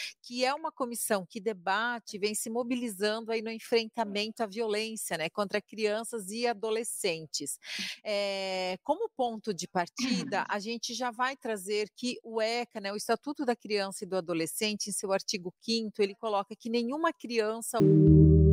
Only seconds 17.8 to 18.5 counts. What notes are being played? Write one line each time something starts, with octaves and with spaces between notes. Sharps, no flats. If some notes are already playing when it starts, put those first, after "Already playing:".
Already playing: D#3 G3
D#2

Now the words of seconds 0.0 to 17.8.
que é uma comissão que debate, vem se mobilizando aí no enfrentamento à violência, né, contra crianças e adolescentes. É, como ponto de partida, a gente já vai trazer trazer que o ECA, né, o Estatuto da Criança e do Adolescente, em seu artigo 5 ele coloca que nenhuma criança